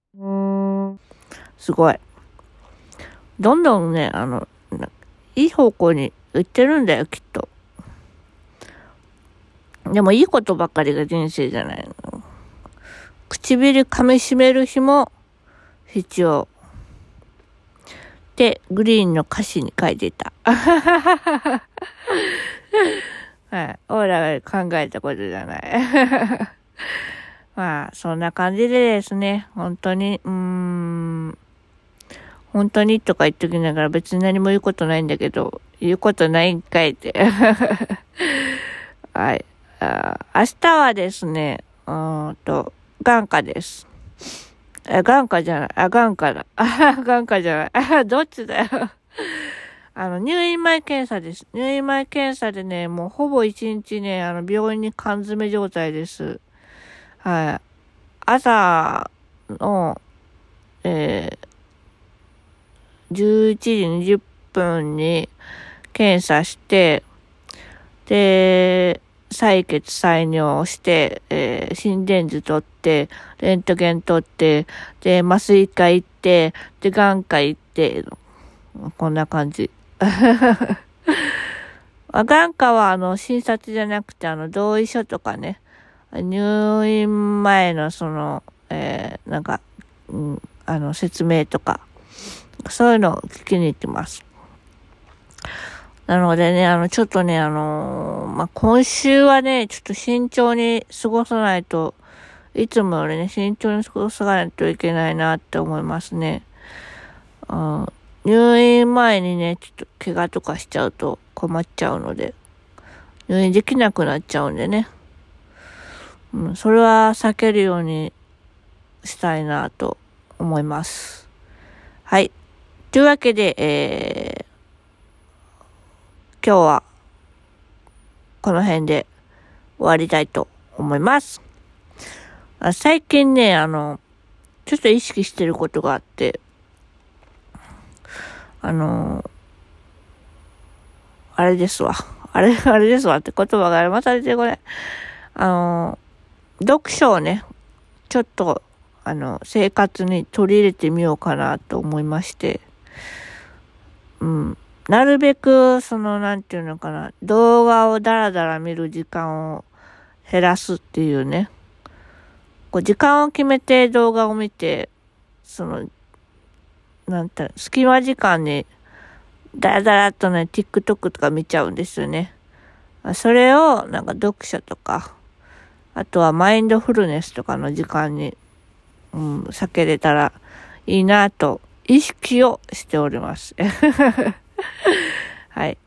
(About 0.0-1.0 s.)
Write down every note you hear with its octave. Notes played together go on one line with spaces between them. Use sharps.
G3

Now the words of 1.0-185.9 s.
すごい。どんどんね、あの、いい方向に行ってるんだよ、きっと。でもいいことばっかりが人生じゃないの。唇噛み締める日も必要。ってグリーンの歌詞に書いてた。はい。オーラが考えたことじゃない。まあ、そんな感じでですね、本当に、うーん、本当にとか言っときながら別に何も言うことないんだけど、言うことないんかいって。はい。明日はですね、うんと、眼科です。え、眼科じゃない。あ、眼科だ。あ、眼科じゃない。あ、どっちだよ。あの、入院前検査です。入院前検査でね、もうほぼ一日ね、あの、病院に缶詰状態です。はい。朝の、えー、11時20 分に検査して、で、採血採尿して、えー、心電図取って、レントゲン取って、で、麻酔科行って、で、眼科行って、こんな感じ。眼科は、あの、診察じゃなくて、あの、同意書とかね、入院前の、その、えー、なんか、うん、あの、説明とか、そういうのを聞きに行ってます。なのでね、あの、ちょっとね、あのー、まあ、今週はね、ちょっと慎重に過ごさないと、いつもよりね、慎重に過ごさないといけないなって思いますね。あ入院前にね、ちょっと怪我とかしちゃうと困っちゃうので、入院できなくなっちゃうんでね。うん、それは避けるようにしたいなと思います。はい。というわけで、えー、今日はこの辺で終わりたいと思います。最近ね、あの、ちょっと意識してることがあって、あの、あれですわ。あれ、あれですわって言葉がまた出てこない。あの、読書をね、ちょっと、あの、生活に取り入れてみようかなと思いまして、うん。なるべく、その、なんていうのかな、動画をダラダラ見る時間を減らすっていうね。こう、時間を決めて動画を見て、その、なんて、隙間時間に、ダラダラとね、TikTok とか見ちゃうんですよね。それを、なんか読書とか、あとはマインドフルネスとかの時間に、うん、避けれたらいいなと意識をしております。はい。